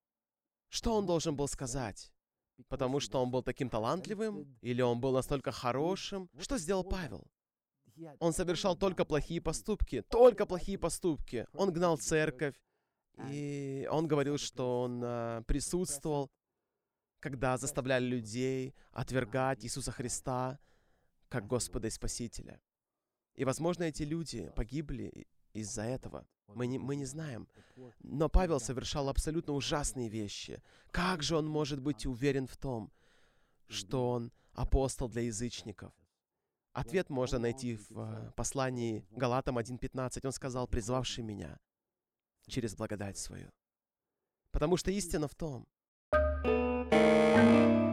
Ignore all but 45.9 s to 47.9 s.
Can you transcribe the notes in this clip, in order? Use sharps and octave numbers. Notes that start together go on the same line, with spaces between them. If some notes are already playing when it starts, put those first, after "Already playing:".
D2 D#6 G6
B3 A4
D#3 A3 E4
G#2 A#3 G6
D4 E4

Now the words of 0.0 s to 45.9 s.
что он должен был сказать? Потому что он был таким талантливым? Или он был настолько хорошим? Что сделал Павел? Он совершал только плохие поступки. Только плохие поступки. Он гнал церковь. И он говорил, что он э, присутствовал, когда заставляли людей отвергать Иисуса Христа как Господа и Спасителя. И, возможно, эти люди погибли из-за этого. Мы не, мы не знаем. Но Павел совершал абсолютно ужасные вещи. Как же он может быть уверен в том, что он апостол для язычников? Ответ можно найти в э, послании Галатам 1.15. Он сказал, призвавший меня через благодать свою. Потому что истина в том,